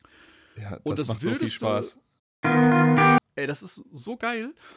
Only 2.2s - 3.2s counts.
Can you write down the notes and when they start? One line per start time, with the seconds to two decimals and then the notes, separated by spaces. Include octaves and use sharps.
2.44 D#3 B3 F4
2.72 F4
2.97 D#3 B3 G4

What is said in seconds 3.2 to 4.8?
Ey, das ist so geil.